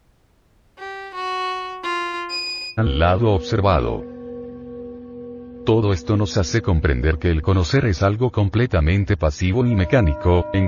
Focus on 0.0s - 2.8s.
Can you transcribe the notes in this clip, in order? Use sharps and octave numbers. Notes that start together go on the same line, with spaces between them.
G4
F#4
F4
D#7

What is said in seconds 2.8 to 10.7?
al lado observado. Todo esto nos hace comprender que el conocer es algo completamente pasivo y mecánico, en